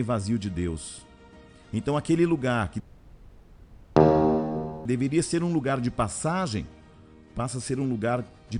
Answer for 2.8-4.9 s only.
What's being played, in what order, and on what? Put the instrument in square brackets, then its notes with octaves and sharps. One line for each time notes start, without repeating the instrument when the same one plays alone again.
[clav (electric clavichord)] D#2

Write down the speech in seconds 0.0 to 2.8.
vazio de Deus. Então aquele lugar que